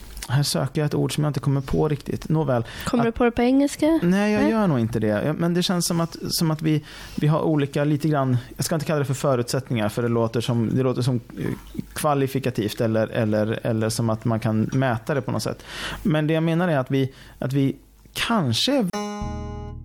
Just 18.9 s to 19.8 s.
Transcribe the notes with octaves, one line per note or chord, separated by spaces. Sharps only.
G#3
D#1 C#3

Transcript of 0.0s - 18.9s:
här söker jag ett ord som jag inte kommer på riktigt. Nåväl. Kommer att, du på det på engelska? Nej, jag Nej. gör nog inte det. Men det känns som att, som att vi, vi har olika, lite grann, jag ska inte kalla det för förutsättningar, för det låter som, det låter som eh, kvalifikativt eller, eller, eller som att man kan mäta det på något sätt. Men det jag menar är att vi, att vi kanske